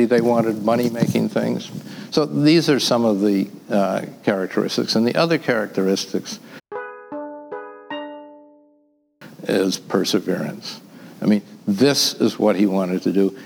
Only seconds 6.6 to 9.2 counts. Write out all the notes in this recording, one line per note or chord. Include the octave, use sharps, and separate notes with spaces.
G#4 B4
D4
G#4 B4
D4 A#5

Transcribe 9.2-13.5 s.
is perseverance. I mean, this is what he wanted to do.